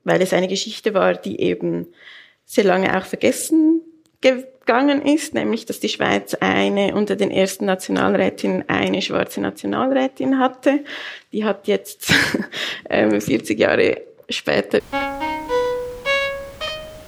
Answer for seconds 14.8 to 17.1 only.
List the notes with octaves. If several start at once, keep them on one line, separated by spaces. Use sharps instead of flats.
C#4
D#4
B4
C#5
D#5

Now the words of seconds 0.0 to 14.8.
weil es eine Geschichte war, die eben sehr lange auch vergessen gegangen ist, nämlich dass die Schweiz eine unter den ersten Nationalrätinnen eine schwarze Nationalrätin hatte. Die hat jetzt ähm, 40 Jahre später